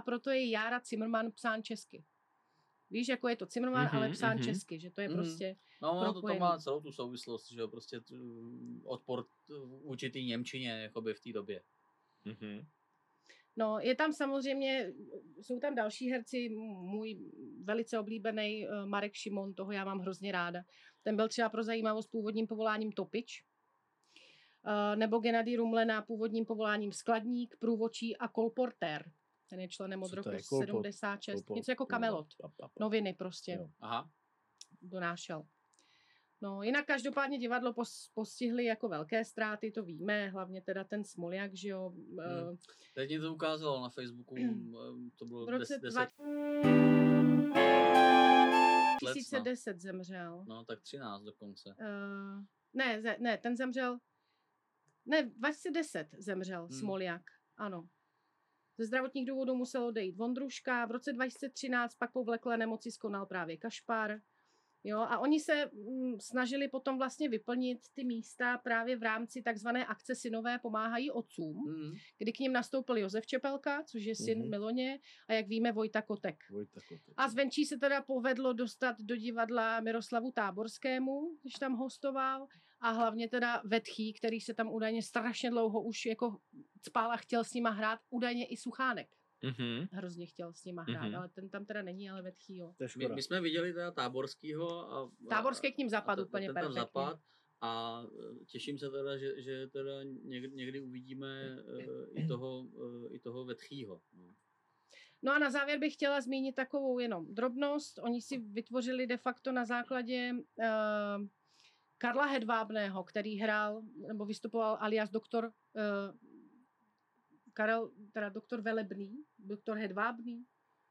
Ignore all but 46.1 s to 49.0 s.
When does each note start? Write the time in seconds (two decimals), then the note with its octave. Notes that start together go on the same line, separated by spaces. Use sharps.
46.23 D4
46.63 D#3 B3 G4
47.55 C4 E4 F4 A4 C#5 D5 G#5
47.95 G5
48.52 A5